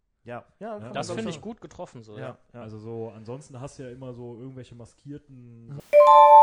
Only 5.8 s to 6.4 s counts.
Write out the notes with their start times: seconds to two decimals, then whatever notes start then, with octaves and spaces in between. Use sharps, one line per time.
5.93 D5
6.00 C6
6.07 A5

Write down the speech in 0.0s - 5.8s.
Ja, ja, Ja, Das also finde ich gut getroffen, so, Ja, ja. ja. Also so, ansonsten hast du ja immer so irgendwelche maskierten Mhm.